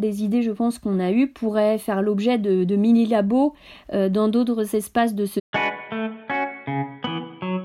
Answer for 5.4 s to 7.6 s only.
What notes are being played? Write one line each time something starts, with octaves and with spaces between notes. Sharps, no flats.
G#3 D4 F#4 B4
A3
C#4 F#4
C#3
E3 B3
F#3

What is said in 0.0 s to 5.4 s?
des idées, je pense, qu'on a eues pourraient faire l'objet de, de mini-labos euh, dans d'autres espaces de ce